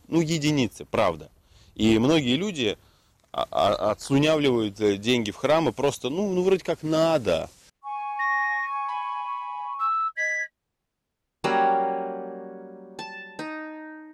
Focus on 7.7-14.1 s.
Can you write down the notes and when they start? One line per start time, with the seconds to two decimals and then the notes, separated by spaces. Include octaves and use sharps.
7.84 G#5 C#6
8.19 A#6
8.88 B5
9.79 E6
10.17 D#5 G#6 B6
11.44 F#3 G3 A#3 C#4
12.99 A5
13.39 D#4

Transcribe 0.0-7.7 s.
Ну, единицы, правда. И многие люди, а, а, отслюнявливают э, деньги в храмы просто, ну, ну, вроде как надо.